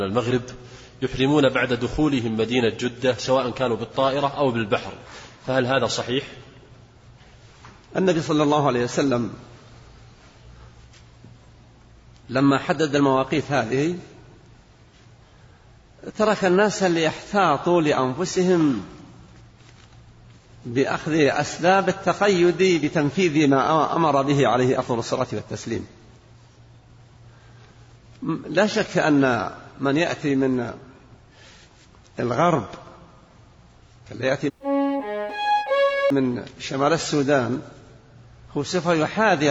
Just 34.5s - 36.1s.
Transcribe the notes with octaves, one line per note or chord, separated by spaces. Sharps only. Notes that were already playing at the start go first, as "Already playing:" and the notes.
C#4
G#3
G#5
C#5